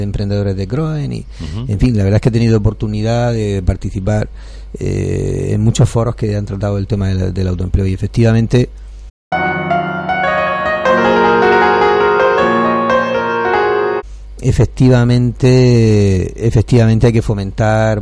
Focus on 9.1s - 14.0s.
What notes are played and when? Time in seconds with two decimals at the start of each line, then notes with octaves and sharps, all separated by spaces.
9.32 F2 D#3 F#3 F#5
9.70 F5
10.09 F#5
10.23 C#5
10.27 D#5
10.38 D#5
10.46 C#5
10.66 D#5
10.85 A#2 F#3 C5
10.97 A#4
11.05 G#4
11.16 A#4
11.24 G#4
11.42 F#4
11.52 A#4
11.62 G#4
11.81 G#4
12.00 A#4
12.20 C5
12.38 A#2 F3 C#5
12.64 D#5
12.90 C5
13.14 A#4
13.45 F#4
13.53 G#4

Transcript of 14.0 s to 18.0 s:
efectivamente efectivamente hay que fomentar